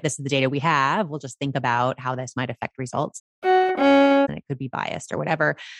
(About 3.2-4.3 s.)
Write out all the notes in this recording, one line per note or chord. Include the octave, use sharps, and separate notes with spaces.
F#4
C#4